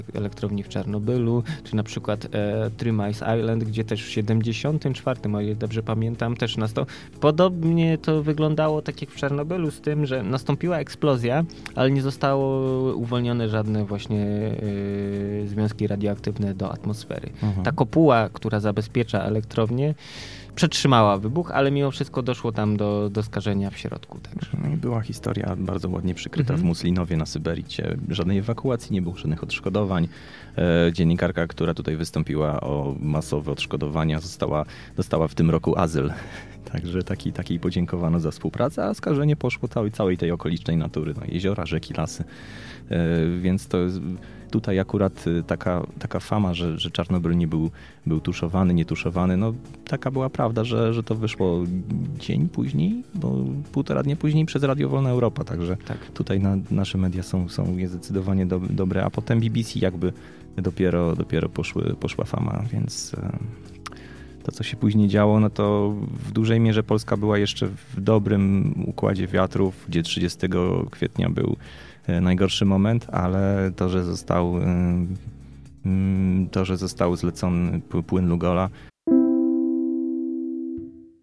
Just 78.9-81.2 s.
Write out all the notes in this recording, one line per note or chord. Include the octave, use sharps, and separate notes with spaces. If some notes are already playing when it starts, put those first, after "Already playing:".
C4 E4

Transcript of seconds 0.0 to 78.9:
elektrowni w Czarnobylu, czy na przykład e, Three Island, gdzie też w 74, o ile dobrze pamiętam, też nastąpił. Podobnie to wyglądało tak jak w Czarnobylu z tym, że nastąpiła eksplozja, ale nie zostało uwolnione żadne właśnie e, związki radioaktywne do atmosfery. Mhm. Ta kopuła, która zabezpiecza elektrownię, przetrzymała wybuch, ale mimo wszystko doszło tam do, do skażenia w środku. Także. No była historia bardzo ładnie przykryta w mhm. Muslinowie na Syberii. Żadnej ewakuacji nie było, żadnych odszkodowań. E, dziennikarka, która tutaj wystąpiła o masowe odszkodowania, została, dostała w tym roku azyl. Także taki, takiej podziękowano za współpracę, a skażenie poszło całej, całej tej okolicznej natury, no, jeziora, rzeki, lasy. E, więc to jest tutaj akurat y, taka, taka fama, że, że Czarnobyl nie był, był tuszowany, nie tuszowany, no taka była prawda, że, że to wyszło dzień później, bo półtora dnia później przez Radio Wolna Europa, także tak. tutaj na, nasze media są, są zdecydowanie do, dobre, a potem BBC jakby dopiero, dopiero poszły, poszła fama, więc e, to, co się później działo, no to w dużej mierze Polska była jeszcze w dobrym układzie wiatrów, gdzie 30 kwietnia był najgorszy moment, ale to, że został e, mm, to, że został zlecony płyn Lugola,